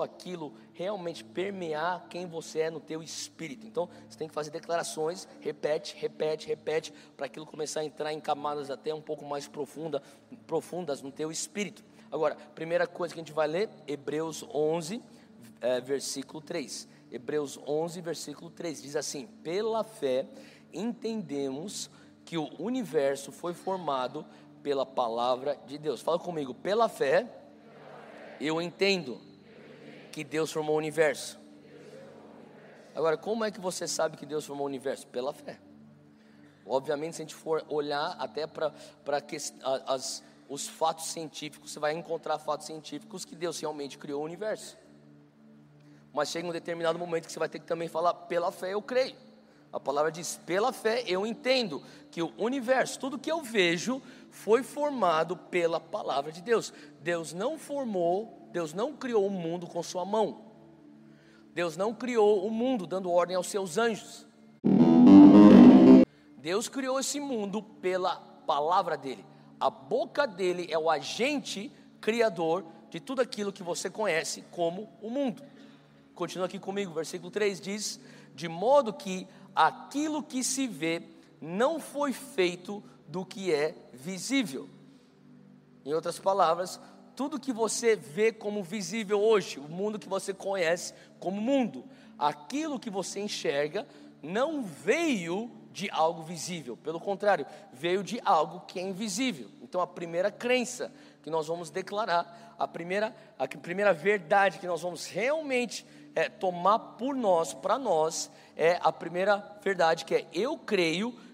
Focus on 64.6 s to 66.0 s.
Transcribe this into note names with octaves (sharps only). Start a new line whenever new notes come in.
D#1
E2
G2
G#1
G#2
G1
C2
C3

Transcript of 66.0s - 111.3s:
Deus criou esse mundo pela palavra dele. A boca dele é o agente criador de tudo aquilo que você conhece como o mundo. Continua aqui comigo, versículo 3 diz: De modo que aquilo que se vê não foi feito do que é visível. Em outras palavras, tudo que você vê como visível hoje, o mundo que você conhece como mundo, aquilo que você enxerga não veio de algo visível, pelo contrário, veio de algo que é invisível. Então, a primeira crença que nós vamos declarar, a primeira, a primeira verdade que nós vamos realmente é, tomar por nós, para nós, é a primeira verdade que é: eu creio